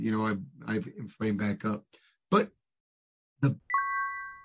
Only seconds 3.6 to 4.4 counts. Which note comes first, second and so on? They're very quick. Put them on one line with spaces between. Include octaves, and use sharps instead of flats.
B6 C#6 G6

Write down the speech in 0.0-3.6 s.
you know I I've inflamed back up. But the